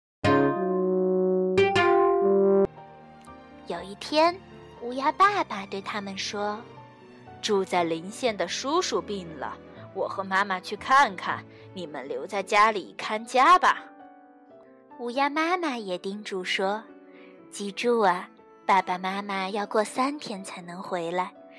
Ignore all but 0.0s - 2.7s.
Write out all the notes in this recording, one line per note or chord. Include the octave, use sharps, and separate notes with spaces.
C#3 D#4 F4
F#3
G4
F4 G4
G3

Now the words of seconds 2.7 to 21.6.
有一天，乌鸦爸爸对他们说：“住在邻县的叔叔病了。”我和妈妈去看看，你们留在家里看家吧。乌鸦妈妈也叮嘱说：“记住啊，爸爸妈妈要过三天才能回来。